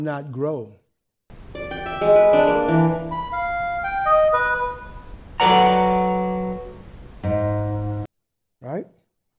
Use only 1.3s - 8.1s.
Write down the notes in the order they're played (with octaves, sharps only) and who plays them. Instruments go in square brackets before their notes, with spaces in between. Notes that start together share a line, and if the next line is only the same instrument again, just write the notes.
[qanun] D5
G5
E5
G#3
B4
D4
A#3
E3
[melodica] B5
F5
G5
D#5
B4
[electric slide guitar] F#3 A4 B4 D5 F#5 A#5
[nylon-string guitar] G#2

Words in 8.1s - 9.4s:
Right?